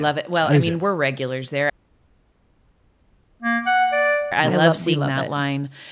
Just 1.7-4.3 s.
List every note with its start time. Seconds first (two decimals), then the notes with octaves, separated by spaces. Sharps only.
3.42 A#3
3.66 F#5
3.92 D5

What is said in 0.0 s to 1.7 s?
love it. Well, What I mean, it? we're regulars there.